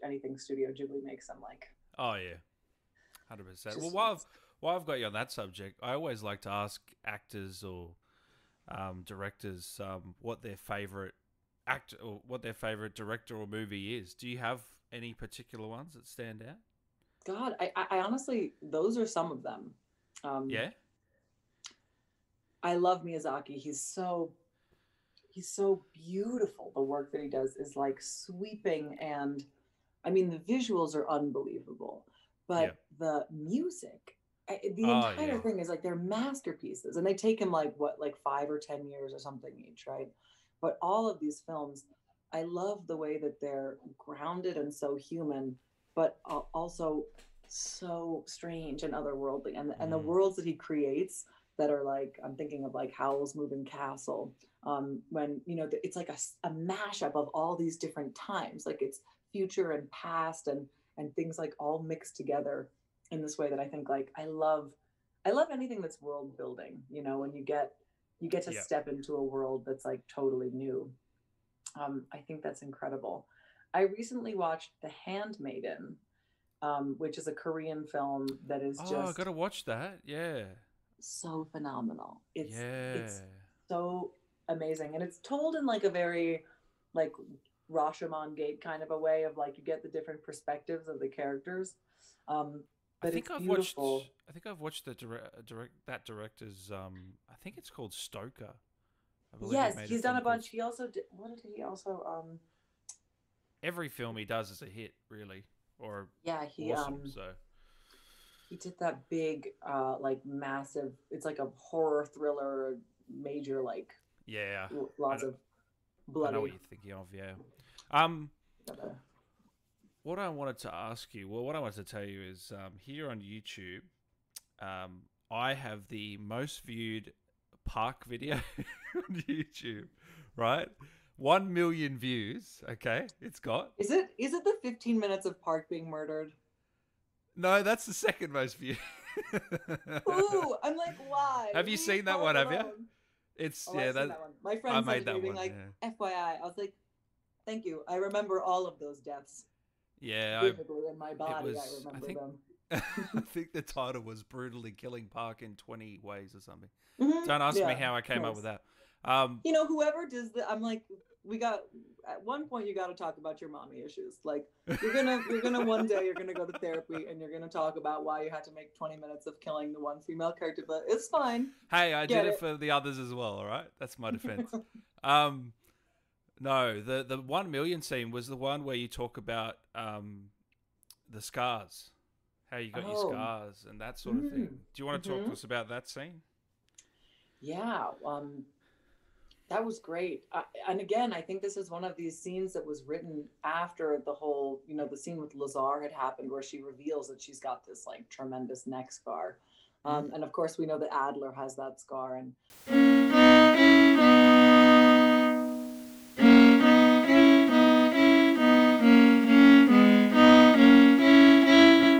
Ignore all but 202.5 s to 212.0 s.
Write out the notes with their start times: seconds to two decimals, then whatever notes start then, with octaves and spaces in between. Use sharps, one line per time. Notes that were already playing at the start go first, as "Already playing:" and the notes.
202.69 A#3 C#4
203.13 B3 D#4
203.57 C#4 E4
204.00 B3 D#4
206.19 A#3 C#4
206.63 B3 D#4
207.07 C#4 E4
207.51 B3 D#4
207.95 C#4 E4
208.39 B3 D#4
208.83 A#3 C#4
209.27 A#3 C#4
209.70 G#3 B3
210.15 B3 D#4
210.58 A#3 C#4
211.02 C#4 E4
211.46 C#4 E4